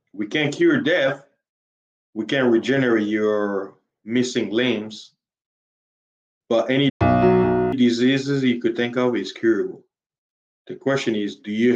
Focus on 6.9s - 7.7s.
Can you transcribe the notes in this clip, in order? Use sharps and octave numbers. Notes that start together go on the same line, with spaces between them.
B1
F#3
B1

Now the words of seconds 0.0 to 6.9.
we can't cure death, we can regenerate your missing limbs, but any